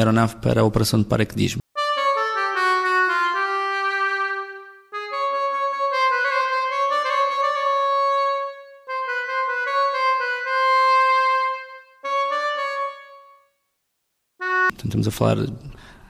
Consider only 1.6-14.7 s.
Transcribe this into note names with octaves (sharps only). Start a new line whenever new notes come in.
D5
C#5
A4
G4
F#4
F#4
F4
G4
G#4
C#5
C#5
C#5
C#5
C5
B4
C#5
C5
C5
C#5
D5
C5
C#5
C#5
D5
C#5
C5
B4
C5
B4
C#5
C5
B4
C5
C#5
D5
C#5
F#4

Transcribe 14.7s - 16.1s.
Portanto, estamos a falar de